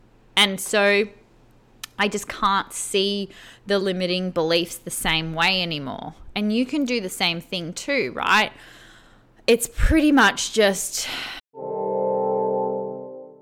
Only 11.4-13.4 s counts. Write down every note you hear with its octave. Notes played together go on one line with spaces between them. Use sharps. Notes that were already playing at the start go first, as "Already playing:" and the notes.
C3 D#3 G3 C4 A4